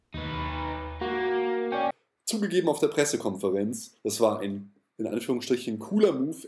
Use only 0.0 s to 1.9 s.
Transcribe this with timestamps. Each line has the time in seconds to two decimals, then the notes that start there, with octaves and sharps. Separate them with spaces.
0.14 D#2 D#4 B4
1.01 A#3 F#4
1.72 C#4 D5 G5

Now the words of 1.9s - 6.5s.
zugegeben auf der Pressekonferenz, das war ein in Anführungsstrichen cooler Move.